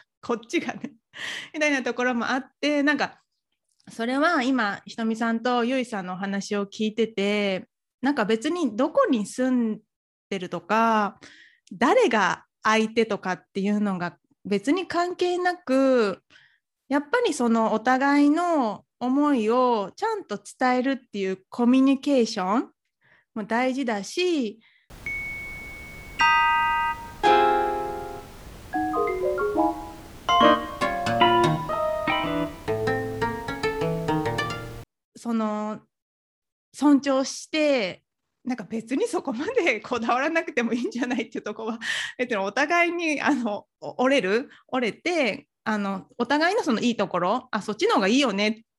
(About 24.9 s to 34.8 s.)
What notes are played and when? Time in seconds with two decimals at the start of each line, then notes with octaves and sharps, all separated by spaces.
25.06 C#7
26.19 A#5 D#6 G6 B6 D#7 F7
27.23 C4 E4 F4 G4 G#4
28.73 D#4 F#5 G#6
28.93 G#4 A#4 F5 C6 D#6
29.07 F#4 C7
29.21 F#4 C5 D5
29.38 G#4 C#6 F6
29.55 D#4 E4 D#5 F5 G#5 B5
30.29 F5 C6
30.41 A#3 D4 D#4 C#6
30.81 G3 F4 C#5
31.06 A#2
31.21 F4 B5
31.44 D#3
31.69 D#5 E5 A#5
32.08 D#4 E5 G5 B5 C6
32.23 E3 D4 B4
32.68 A2
32.87 C4
33.21 A#3
33.48 C#4
33.63 A4
33.81 E3
34.08 D#3
34.25 A#2
34.38 D5
34.50 F5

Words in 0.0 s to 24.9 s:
こっちがねみたいなところもあってなんかそれは今ひとみさんとゆいさんのお話を聞いててなんか別にどこに住んでるとか誰が相手とかっていうのが別に関係なくやっぱりそのお互いの思いをちゃんと伝えるっていうコミュニケーションも大事だし